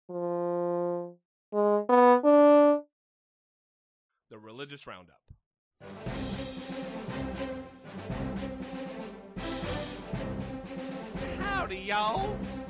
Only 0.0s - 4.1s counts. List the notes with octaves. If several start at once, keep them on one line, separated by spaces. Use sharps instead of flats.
F3
G#3
B3
D4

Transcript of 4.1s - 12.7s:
the religious roundup Howdy, y'all.